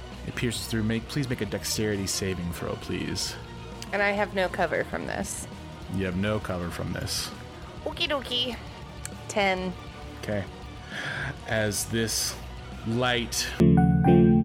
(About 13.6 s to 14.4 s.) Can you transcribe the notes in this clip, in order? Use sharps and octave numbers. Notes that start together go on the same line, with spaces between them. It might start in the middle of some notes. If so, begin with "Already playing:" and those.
Already playing: D#2 C#3 F3 A3
F#5
D#2 C#3 F3 A3 G5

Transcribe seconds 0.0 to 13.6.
It pierces through. Make please make a dexterity saving throw, please. And I have no cover from this. You have no cover from this. Okie dokie. 10. Okay. As this light